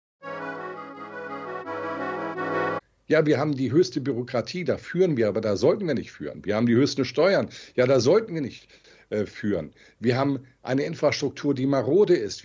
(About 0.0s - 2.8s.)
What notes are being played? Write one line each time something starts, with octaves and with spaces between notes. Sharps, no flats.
G#2 E3 C#4 C#5
B4
F#4
G#4
G#2 E3 C#4 G#4
B4
G#4
F#4
G#2 E3 C#4 E4
E4
F#4
E4
G#2 E3 C#4 F#4
F#4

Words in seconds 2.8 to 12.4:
Ja, wir haben die höchste Bürokratie, da führen wir, aber da sollten wir nicht führen. Wir haben die höchsten Steuern, ja, da sollten wir nicht äh, führen. Wir haben eine Infrastruktur, die marode ist.